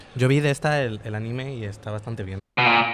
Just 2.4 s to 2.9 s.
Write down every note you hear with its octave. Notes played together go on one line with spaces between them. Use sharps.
B2
A#2